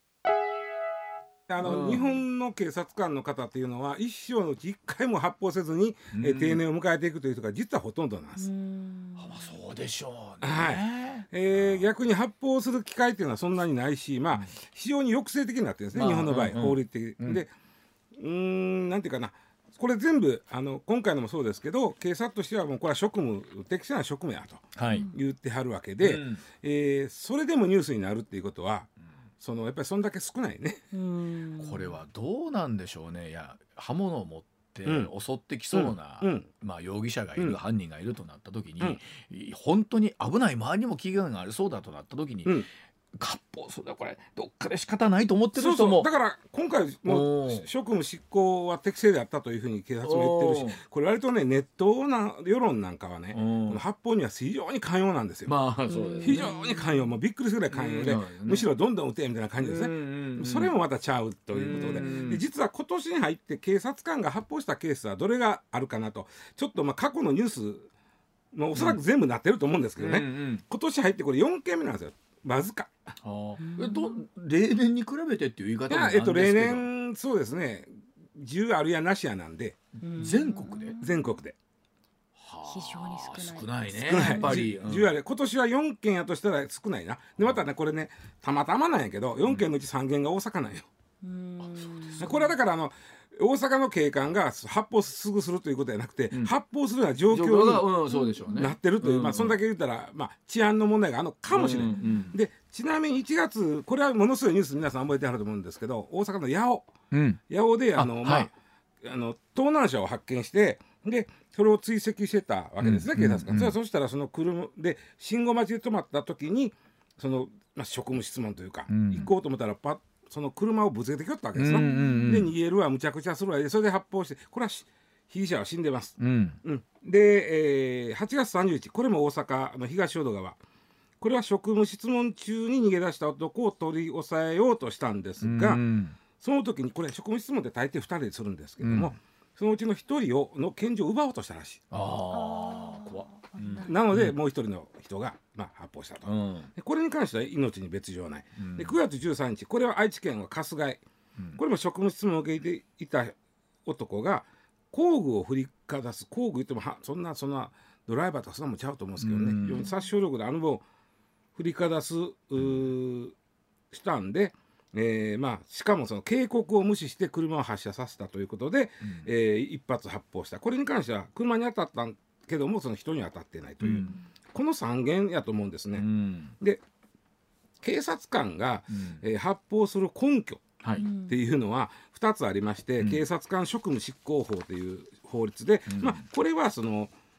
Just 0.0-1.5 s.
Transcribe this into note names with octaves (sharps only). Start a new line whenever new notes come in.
G#4 E5 F#5